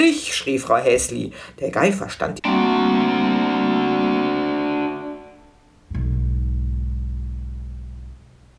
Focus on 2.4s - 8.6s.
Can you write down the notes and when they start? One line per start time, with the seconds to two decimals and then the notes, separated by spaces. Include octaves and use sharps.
2.45 G3 A#3 C4 D4 F#4
5.90 B1 G#2